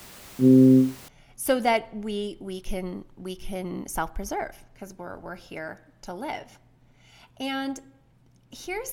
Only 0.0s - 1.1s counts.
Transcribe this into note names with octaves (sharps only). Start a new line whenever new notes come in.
C3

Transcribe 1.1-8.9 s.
So that we we can we can self-preserve because we're we're here to live. And here's